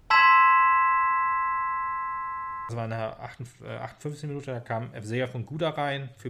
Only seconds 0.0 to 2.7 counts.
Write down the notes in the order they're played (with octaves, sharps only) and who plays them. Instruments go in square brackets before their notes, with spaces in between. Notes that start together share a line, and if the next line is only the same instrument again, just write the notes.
[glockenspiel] A5 C6 E6 G#6 B6 E7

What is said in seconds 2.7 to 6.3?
Das war in der 58, äh, 58 Minute, da kam Evseja von Guda rein für